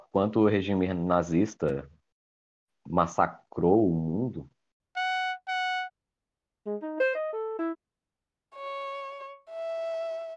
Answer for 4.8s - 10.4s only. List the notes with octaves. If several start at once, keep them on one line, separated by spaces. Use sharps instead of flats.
F#5
F#5
G#3
D#4
C5
D#5
A4
E4
C#5
E5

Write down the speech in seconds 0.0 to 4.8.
quanto o regime nazista massacrou o mundo,